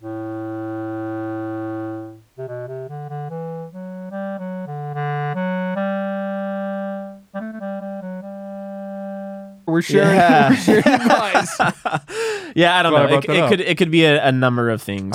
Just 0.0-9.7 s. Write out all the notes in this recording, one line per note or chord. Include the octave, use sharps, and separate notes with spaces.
A2
C3
B2
C3
D3
D3
E3
F#3
G3
F#3
D3
D3
F#3
G3
G3
A3
A3
G3
G3
F#3
G3